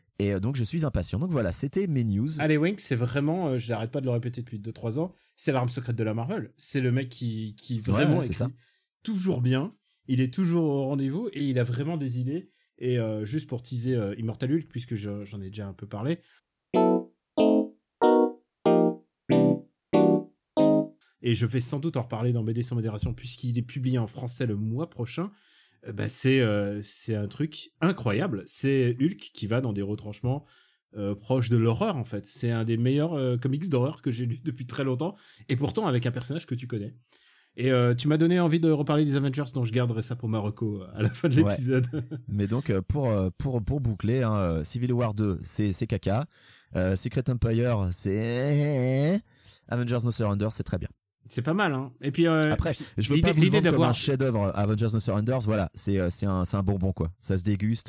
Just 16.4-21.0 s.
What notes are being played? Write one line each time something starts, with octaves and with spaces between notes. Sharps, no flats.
F#3 B3 E4 A4
A3 C4 D#4
B3 D#4 F#4 A#4
F3 A#3 D#4 G4 A#4
C3 E3 G3 B3 D4
E3 G3 A#3 D4 F#4
D#3 G#3 C4 D#4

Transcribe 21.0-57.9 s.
et je vais sans doute en reparler dans BD sans modération, puisqu'il est publié en français le mois prochain. euh, bah c'est c'est un truc incroyable. C'est Hulk qui va dans des retranchements proches de l'horreur en fait. C'est un des meilleurs comics d'horreur que j'ai lu depuis très longtemps et pourtant avec un personnage que tu connais. Et euh, tu m'as donné envie de reparler des Avengers, donc je garderai ça pour Marocco à la fin de Ouais. l'épisode. Mais donc euh, pour euh, pour pour boucler, hein, euh, Civil War 2, c'est c'est caca. Euh, Secret Empire, c'est Avengers No Surrender, c'est très bien. c'est pas mal, hein. Et puis euh, Après, je veux l'idée- pas vous le comme d'avoir- un chef-d'œuvre Avengers No Surrender, voilà, c'est euh, c'est un c'est un bonbon quoi. Ça se déguste.